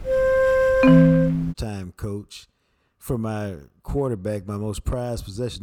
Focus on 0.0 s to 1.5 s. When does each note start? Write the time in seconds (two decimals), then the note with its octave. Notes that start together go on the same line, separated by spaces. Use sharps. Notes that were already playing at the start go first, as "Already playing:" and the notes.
0.05 C5
0.83 E3 C4